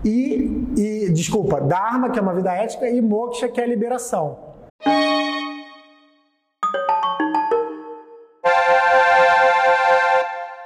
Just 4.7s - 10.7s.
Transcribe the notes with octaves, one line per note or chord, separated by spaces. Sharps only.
D4 D#5 C#6
D#6
C#5
A5
C#6
D#4
A5
A#4
C5 F5 G5 A5